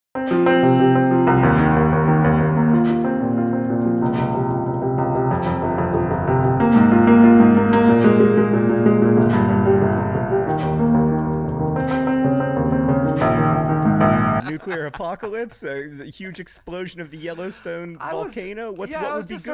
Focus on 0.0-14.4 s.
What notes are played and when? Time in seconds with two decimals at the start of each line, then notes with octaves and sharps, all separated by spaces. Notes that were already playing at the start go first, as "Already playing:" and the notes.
0.15 C4
0.31 F3
0.46 C4
0.63 C3
0.79 C3
0.95 C4
1.11 F3
1.27 C2
1.43 D#2
1.60 D#3
1.76 D#2
1.93 D#2
2.08 D#3
2.24 D#2
2.40 D#2
2.57 A#3
2.73 F4
2.89 F4
3.04 C4
3.21 A#2
3.38 F4
3.53 C4
3.70 A#2
3.86 F3
4.02 C#2
4.18 C#2
4.34 C3
4.50 C#2
4.66 C#2
4.82 C3
4.98 C#2
5.15 C3
5.31 F2
5.46 F2
5.62 G1
5.78 F2
5.94 G1
6.11 G1
6.27 C3
6.44 C3
6.60 A#3
6.76 G#2
6.91 F4
7.07 A#3
7.24 F4
7.40 G#2
7.57 A#3
7.73 A#3
7.88 A#2
8.04 G#3
8.20 G#3
8.37 G#3
8.53 A#2
8.69 A#2
8.86 G#3
9.02 A#2
9.17 G1
9.33 G2
9.49 G2
9.65 G3
9.82 G1
9.98 G1
10.15 G1
10.31 G3
10.47 D#3
10.63 D#2
10.79 A#3
10.94 D#2
11.12 D#3
11.26 D#2
11.43 F1
11.60 D#3
11.76 C4
11.91 C4
12.07 C4
12.24 C#3
12.40 C4
12.56 D#2
12.72 C4
12.88 C#3
13.04 D#3
13.21 A#1
13.37 D#3
13.53 A#1
13.69 D#3
13.85 G#2
14.01 A#1